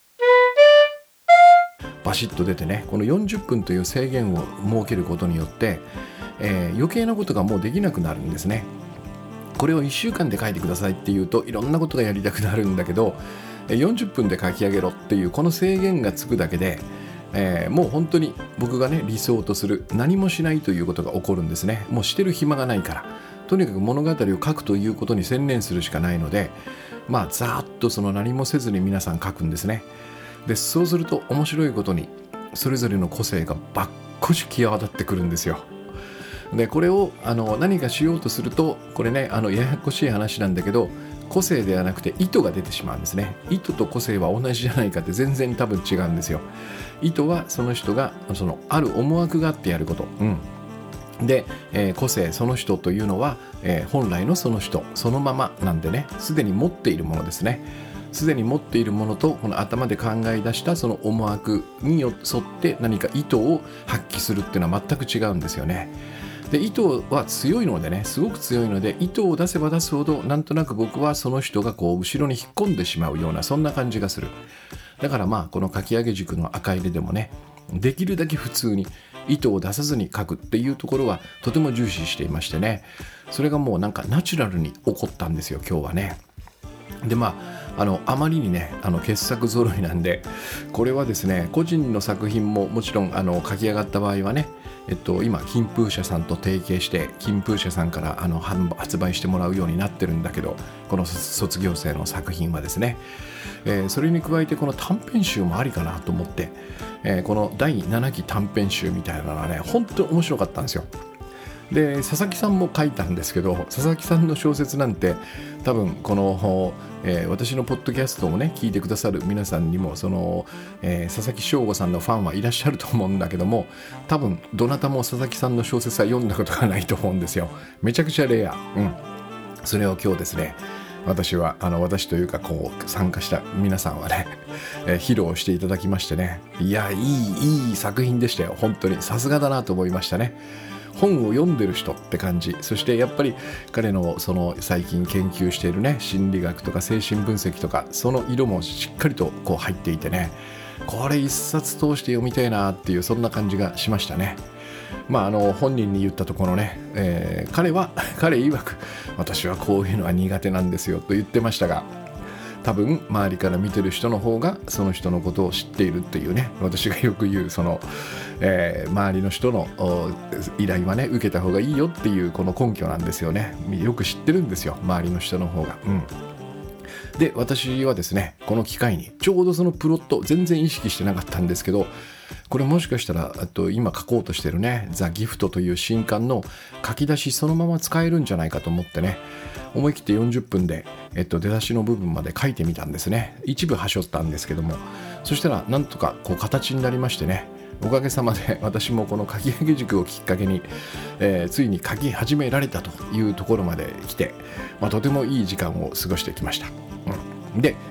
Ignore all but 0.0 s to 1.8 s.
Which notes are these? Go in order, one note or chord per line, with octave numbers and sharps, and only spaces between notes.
B4
D5
F5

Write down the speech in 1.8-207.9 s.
バシッと出てねこの40分という制限を設けることによって、えー余計なことがもうできなくなるんですね。これを1週間で書いてくださいっていうといろんなことがやりたくなるんだけど 40分で書き上げろっていうこの制限がつくだけで えー、もう本当に僕がね理想とする何もしないということが起こるんですね。もうしてる暇がないから。とにかく物語を書くということに専念するしかないのでまあざーっとその何もせずに皆さん書くんですね。でそうすると面白いことにそれぞれの個性がばっこし際立ってくるんですよ。でこれをあの何かしようとするとこれねあのややこしい話なんだけど個性ではなくて意図が出てしまうんですね。意図と個性は同じじゃないかって全然多分違うんですよ。意図はその人がそのある思惑があってやること、うん、で、えー、個性その人というのは、えー、本来のその人。そのままなんでね。すでに持っているものですね。すでに持っているものとこの頭で考え出したその思惑に沿って何か意図を発揮するっていうのは全く違うんですよね。で意図は強いのでねすごく強いので意図を出せば出すほどなんとなく僕はその人がこう後ろに引っ込んでしまうようなそんな感じがする。だからまあこのかき上げ塾の赤入れでもねできるだけ普通に意図を出さずに書くっていうところはとても重視していましてね。それがもうなんかナチュラルに起こったんですよ今日はね。でまああのあまりにねあの傑作揃いなんでこれはですね個人の作品ももちろんあの書き上がった場合はねえっと、今金風社さんと提携して金風社さんからあの発売してもらうようになってるんだけどこの卒業生の作品はですね、えー、それに加えてこの短編集もありかなと思って、えー、この第7期短編集みたいなのはね本当に面白かったんですよ。で佐々木さんも書いたんですけど佐々木さんの小説なんて多分このえー、私のポッドキャストをね聞いてくださる皆さんにもその、えー、佐々木翔吾さんのファンはいらっしゃると思うんだけども多分どなたも佐々木さんの小説は読んだことがないと思うんですよ。めちゃくちゃレア。うん。それを今日ですね私はあの私というかこう参加した皆さんはね、えー、披露していただきましてね。いやいいいい作品でしたよ。本当に。さすがだなと思いましたね。本を読んでる人って感じそしてやっぱり彼のその最近研究しているね心理学とか精神分析とかその色もしっかりとこう入っていてねこれ一冊通して読みたいなっていうそんな感じがしましたね。まあ、あの本人に言ったところね、えー、彼は彼曰く私はこういうのは苦手なんですよと言ってましたが多分周りから見てる人の方がその人のことを知っているっていうね。私がよく言うその、えー、周りの人の依頼はね受けた方がいいよっていうこの根拠なんですよね。よく知ってるんですよ周りの人の方が。うん。で私はですねこの機会にちょうどそのプロット全然意識してなかったんですけどこれもしかしたらと今書こうとしてるね「ザ・ギフト」という新刊の書き出しそのまま使えるんじゃないかと思ってね 思い切って40分で、えっと、出だしの部分まで書いてみたんですね。一部はしょったんですけどもそしたらなんとかこう形になりましてねおかげさまで 私もこの書き上げ塾をきっかけに、えー、ついに書き始められたというところまで来て、まあ、とてもいい時間を過ごしてきました、うん、で